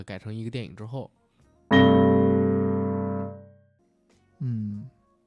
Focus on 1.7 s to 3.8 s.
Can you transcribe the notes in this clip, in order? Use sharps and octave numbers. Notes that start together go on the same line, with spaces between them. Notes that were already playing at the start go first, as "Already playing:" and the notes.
G2 C3 A3 A#6 G7